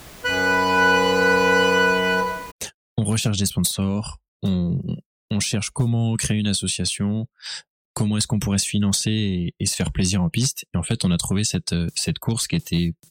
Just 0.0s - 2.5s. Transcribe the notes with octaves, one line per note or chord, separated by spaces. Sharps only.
F#2 B4 B5 F#6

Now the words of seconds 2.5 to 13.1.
on recherche des sponsors, on, on cherche comment créer une association, comment est-ce qu'on pourrait se financer et, se faire plaisir en piste. Et en fait, on a trouvé cette cette course qui était